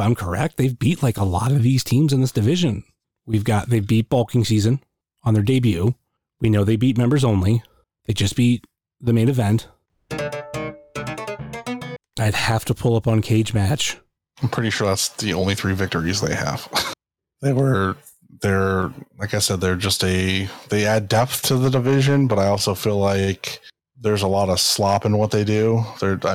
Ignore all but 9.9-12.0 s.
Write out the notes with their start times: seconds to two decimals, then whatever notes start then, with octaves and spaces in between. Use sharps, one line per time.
10.11 D2 C3 D#3 E3 A3
10.18 D3
10.32 D3
10.53 C2 B2 D#3 G#3
10.96 C2 B2 D3 G#3
11.07 D#3
11.18 A3
11.27 G#3
11.38 C#2 C#3 E3 A3
11.53 A#3
11.67 B3
11.81 C#3 E3 B3